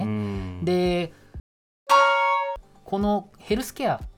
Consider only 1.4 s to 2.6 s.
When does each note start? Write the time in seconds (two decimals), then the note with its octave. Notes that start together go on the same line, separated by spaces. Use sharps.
1.89 C#5 A#5 C#6 F6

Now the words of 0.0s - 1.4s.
うんで